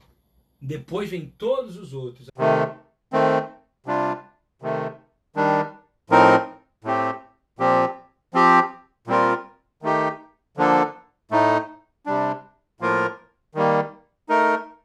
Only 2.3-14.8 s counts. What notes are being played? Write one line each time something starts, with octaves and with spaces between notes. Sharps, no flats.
C3 D#3 A3
D#3 A3 C4
C3 G3 D4 F4
C3 D#3 A3
D#3 G3 D4
A2 F3 C4 D#4 A#4
A2 A3 C4 G4
A#2 F3 C4 G4
F3 C4 G4
A#2 G3 C4 F4 A#4
D#3 A3 D#4 G4
D3 F3 A#3 D4 A4
A2 A3 D#4
C3 G3 D4
A2 F3 A#3 F4 A#4
D#3 G3 A#3
A3 D#4 A#4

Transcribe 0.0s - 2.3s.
Depois vem todos os outros.